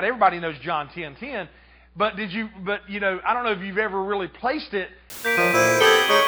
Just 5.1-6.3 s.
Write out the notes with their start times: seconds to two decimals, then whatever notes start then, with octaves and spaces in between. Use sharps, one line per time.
5.25 A#3 G6 B6 D7
5.37 D#3 F3 F#3 D#7
5.53 D2 A#2 E4 A#4 C5
5.81 B3 C4 G4 A4 G#6 F#7 G7
6.09 G#3 D#4 C#5 C#6